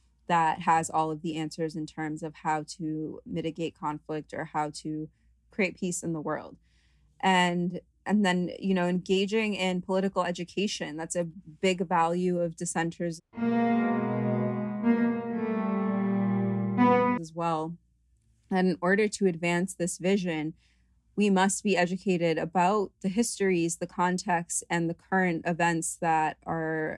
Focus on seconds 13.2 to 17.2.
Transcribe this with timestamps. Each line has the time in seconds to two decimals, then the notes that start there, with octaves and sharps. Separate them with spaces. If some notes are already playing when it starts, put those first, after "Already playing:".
13.38 B2 G#3 A#3
14.84 A#3
15.32 A#2 G3 A3
16.78 B3